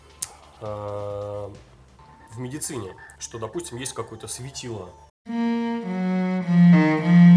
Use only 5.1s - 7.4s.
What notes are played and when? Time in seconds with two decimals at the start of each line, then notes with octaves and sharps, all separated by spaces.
5.29 A#3
5.86 F#3
6.44 F3
6.73 D#3
7.02 F3